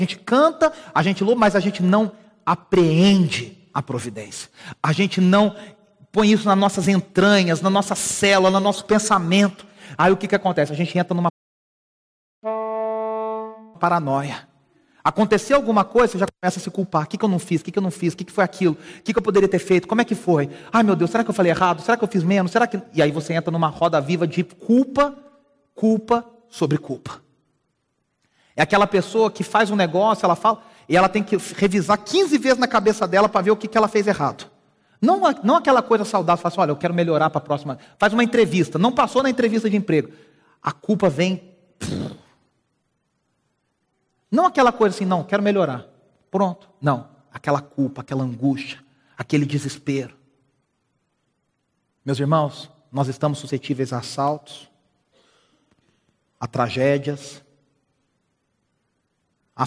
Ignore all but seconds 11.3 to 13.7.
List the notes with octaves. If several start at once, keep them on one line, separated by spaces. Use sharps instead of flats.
A3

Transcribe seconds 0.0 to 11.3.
gente canta, a gente louva, mas a gente não apreende a providência. A gente não põe isso nas nossas entranhas, na nossa célula, no nosso pensamento. Aí o que, que acontece? A gente entra numa